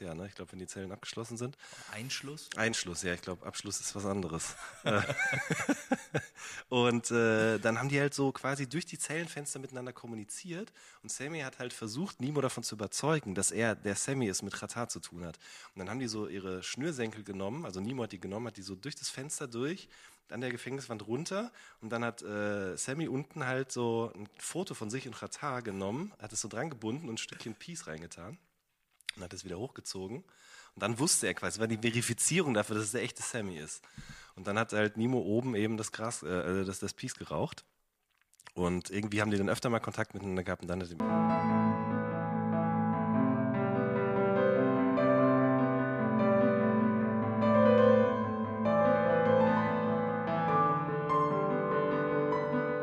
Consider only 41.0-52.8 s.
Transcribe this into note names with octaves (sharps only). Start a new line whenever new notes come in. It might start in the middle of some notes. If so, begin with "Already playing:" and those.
Already playing: A2 B3
E3
A2 E5
A2
A2
B3
E3
A2
E3
A2
A2
C3
C3
G3
B3
G3
G3
B3 C5
C3
C3
C3 D5
C3
C3
B3
B3
A2
G3 D5
B3
A2
B3
A2
A2
A2 D5
C5
B3 B4
A2 C5
A2
A2
A2
E3 D5
B3 C5
C5
E3 B4
A2 C5
A5
B3
B5
A2
E3
B3
E3
D3 D6
D3
D3
D3 C6
G3
B3
D3
B3
D3
D3 B5
B3